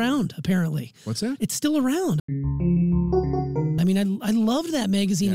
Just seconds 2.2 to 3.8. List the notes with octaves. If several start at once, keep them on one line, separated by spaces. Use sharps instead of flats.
C#3
C#2
F3
F3
C#2
C#2 F#4
C#3
F#4
C#3
D#3 A#4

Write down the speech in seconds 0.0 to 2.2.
around apparently. What's that? It's still around.